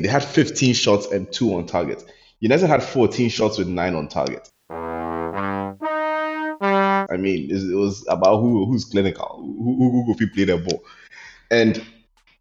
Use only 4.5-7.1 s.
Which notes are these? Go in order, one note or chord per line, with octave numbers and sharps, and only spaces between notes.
E2
G2
D#4
G3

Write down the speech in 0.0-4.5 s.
They had fifteen shots and two on target. United had 14 shots with nine on target.